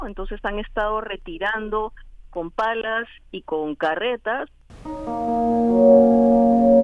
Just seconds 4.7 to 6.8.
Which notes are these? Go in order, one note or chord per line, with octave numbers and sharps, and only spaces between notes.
D#4
A#3
A#3
A#2
F#3
C#4
A#3
A#3
C#3